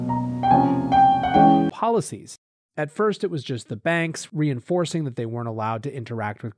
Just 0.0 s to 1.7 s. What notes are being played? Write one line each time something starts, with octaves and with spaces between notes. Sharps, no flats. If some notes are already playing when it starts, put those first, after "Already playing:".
Already playing: B2 F#3 A#3
A#5
G5
C3 F3 A#3 C#4 G#5
G5
F#5
E3 G#3 C#4 G5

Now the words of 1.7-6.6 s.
policies. At first, it was just the banks reinforcing that they weren't allowed to interact with